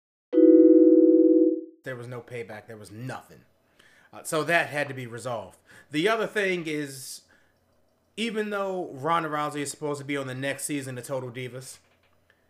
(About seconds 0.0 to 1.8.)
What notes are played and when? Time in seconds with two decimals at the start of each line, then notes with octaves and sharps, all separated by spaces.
0.33 D#4 E4 F#4 B4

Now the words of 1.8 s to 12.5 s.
There was no payback. There was nothing. Uh, so that had to be resolved. The other thing is even though Ronda Rousey is supposed to be on the next season of Total Divas,